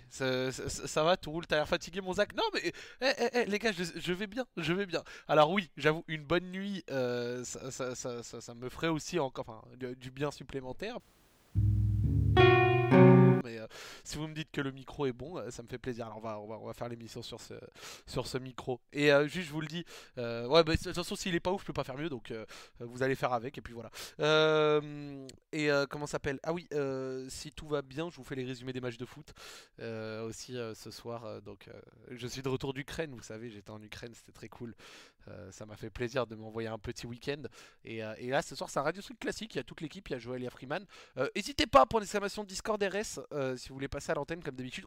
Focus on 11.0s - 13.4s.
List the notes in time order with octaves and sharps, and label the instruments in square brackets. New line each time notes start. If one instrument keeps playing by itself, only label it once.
[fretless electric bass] B1 G#2
D2 G#2 C#4
[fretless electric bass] B2 [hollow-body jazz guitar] F4 F#4
[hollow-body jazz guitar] C3 F#3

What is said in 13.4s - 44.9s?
Mais euh, si vous me dites que le micro est bon, euh, ça me fait plaisir. Alors, on va, on va, on va faire l'émission sur ce, sur ce micro. Et juste, je vous le dis, ouais, bah, de toute façon, s'il est pas ouf, je peux pas faire mieux. Donc, vous allez faire avec. Et puis voilà. Et comment s'appelle? Ah oui, si tout va bien, je vous fais les résumés des matchs de foot aussi ce soir. Euh, donc, euh, je suis de retour d'Ukraine, vous savez, j'étais en Ukraine, c'était très cool. Euh, ça m'a fait plaisir de m'envoyer un petit week-end. Et, là, ce soir, c'est un Radio Street classique. Il y a toute l'équipe, il y a Joël, il y a Freeman. N'hésitez pas pour l'exclamation Discord RS si vous voulez passer à l'antenne comme d'habitude.